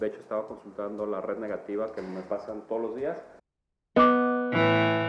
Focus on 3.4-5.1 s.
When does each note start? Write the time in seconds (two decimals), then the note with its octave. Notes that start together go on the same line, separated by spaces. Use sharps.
3.96 B3 D#5 D6
4.52 A2 E3